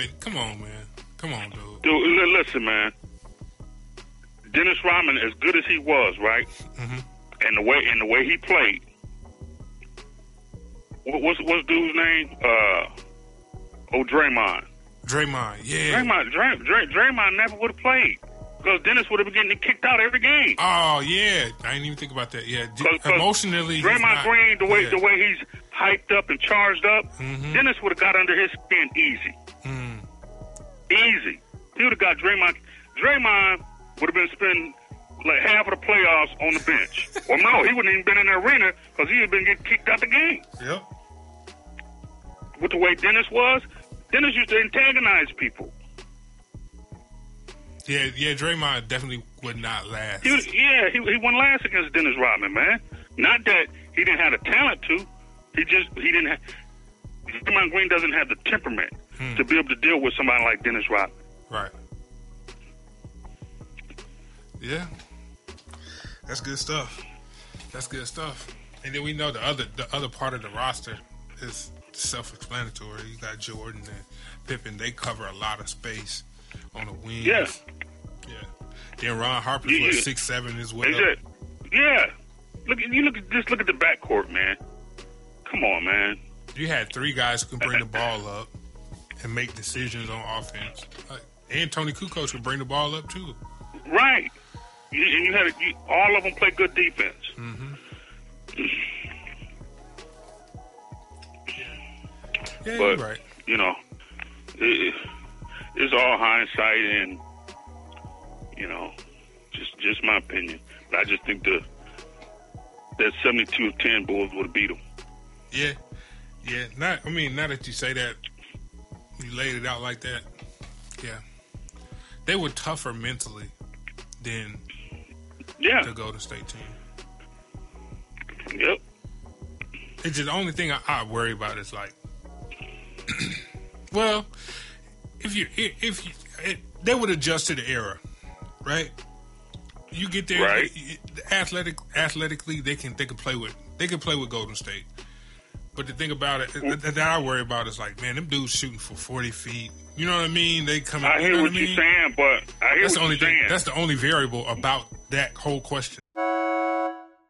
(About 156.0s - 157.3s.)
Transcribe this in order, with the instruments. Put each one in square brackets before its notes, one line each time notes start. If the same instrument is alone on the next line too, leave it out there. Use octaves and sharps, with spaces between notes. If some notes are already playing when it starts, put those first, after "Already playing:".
[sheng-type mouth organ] E4 C#5 F#5